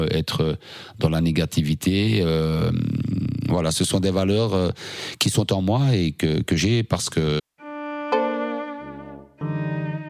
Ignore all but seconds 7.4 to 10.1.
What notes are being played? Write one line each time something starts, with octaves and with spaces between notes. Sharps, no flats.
D4
A#3 A4 C5
C#2
F#2 D3 E3 G3 D#4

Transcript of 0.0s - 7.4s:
euh, être dans la négativité. Euh, voilà, ce sont des valeurs euh, qui sont en moi et que que j'ai parce que